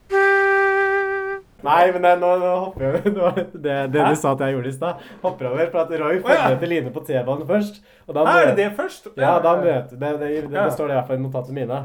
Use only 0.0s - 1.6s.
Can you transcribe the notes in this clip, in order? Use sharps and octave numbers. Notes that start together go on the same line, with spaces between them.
G4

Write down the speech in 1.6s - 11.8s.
Nei, men det, nå, nå hopper jeg over. Det, det, det du sa at jeg gjorde i stad. Hopper over for at Roy ja. følger etter Line på T-banen først. Og da Er det det først? Ja, da møter det, det, det, det står det i hvert fall i notatene mine.